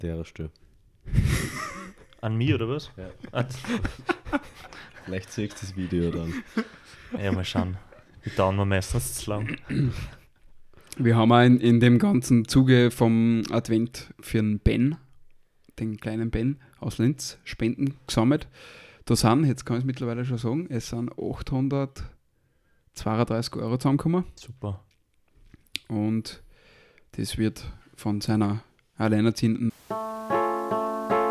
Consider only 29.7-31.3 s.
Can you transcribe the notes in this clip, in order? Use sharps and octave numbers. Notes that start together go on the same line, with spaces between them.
A3
C#4 F4 A4
A3
C#4 F4 A4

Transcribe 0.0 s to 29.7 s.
der Stelle. An mich oder was? Ja. Ah, Vielleicht siehst du das Video dann. Ja, mal schauen. Die dauern mir meistens zu lang. Wir haben auch in, in dem ganzen Zuge vom Advent für den Ben, den kleinen Ben aus Linz, Spenden gesammelt. Da sind, jetzt kann ich es mittlerweile schon sagen, es sind 832 Euro zusammengekommen. Super. und das wird von seiner alleinerziehenden